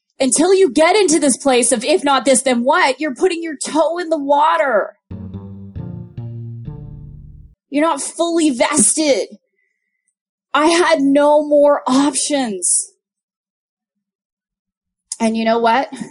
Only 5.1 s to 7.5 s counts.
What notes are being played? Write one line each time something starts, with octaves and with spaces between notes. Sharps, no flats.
F#2 A2
G2
F2 A#2 D3 F3
A#2
D#1 A#1 D3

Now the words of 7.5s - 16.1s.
You're not fully vested. I had no more options. And you know what?